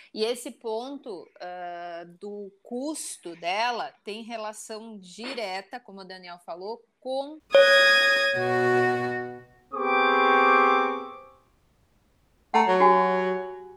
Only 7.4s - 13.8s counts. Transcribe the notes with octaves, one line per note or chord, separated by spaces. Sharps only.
C#5 D#6 G#6 A#6
B2 F#4
B3 C4 G4 G#4 C#6 D6
A3 F#5 A#5
F#3
F#4 G4 G#5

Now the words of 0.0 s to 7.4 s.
E esse ponto uh, do custo dela tem relação direta, como o Daniel falou, com